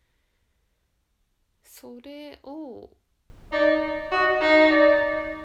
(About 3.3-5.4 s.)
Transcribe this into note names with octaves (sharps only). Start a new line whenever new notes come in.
D#4 D5
F#4 D#5
D#4
D5